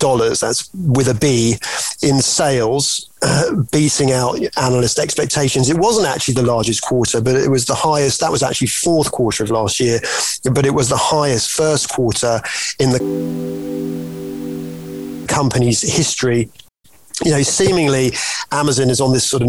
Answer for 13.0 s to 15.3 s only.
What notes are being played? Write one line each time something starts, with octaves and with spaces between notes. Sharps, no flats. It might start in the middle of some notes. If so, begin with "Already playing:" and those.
Already playing: E3 B3 D4 G4 B4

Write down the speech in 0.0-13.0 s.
dollars. That's with a B in sales, uh, beating out analyst expectations. It wasn't actually the largest quarter, but it was the highest. That was actually fourth quarter of last year, but it was the highest first quarter in the